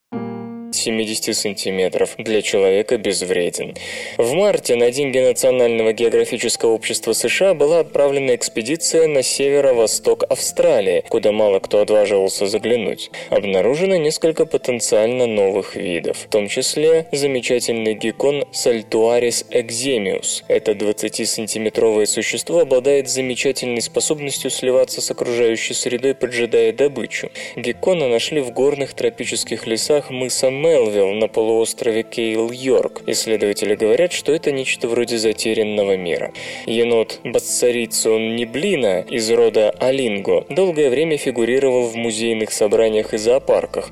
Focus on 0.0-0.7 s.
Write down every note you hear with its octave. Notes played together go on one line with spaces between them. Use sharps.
A#2 G3 A#3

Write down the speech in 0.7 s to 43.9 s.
70 сантиметров. Для человека безвреден. В марте на деньги Национального географического общества США была отправлена экспедиция на северо-восток Австралии, куда мало кто отваживался заглянуть. Обнаружено несколько потенциально новых видов, в том числе замечательный геккон Saltuaris exemius. Это 20-сантиметровое существо обладает замечательной способностью сливаться с окружающей средой, поджидая добычу. Геккона нашли в горных тропических лесах мыса Мелвилл на полуострове Кейл-Йорк. Исследователи говорят, что это нечто вроде затерянного мира. Енот Бассарицион Неблина из рода Алинго долгое время фигурировал в музейных собраниях и зоопарках,